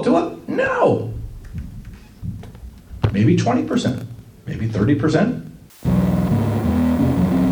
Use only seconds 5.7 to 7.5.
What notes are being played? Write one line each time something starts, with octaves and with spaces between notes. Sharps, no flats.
B1 E2 F#3
D2 G#2 C#3 A#3
E2 G#3 B3
E2 C3 A#3 C#4
D#1 F2 F#3
D1 A#1 F#3 C4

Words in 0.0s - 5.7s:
to it? No. Maybe 20%, maybe 30%.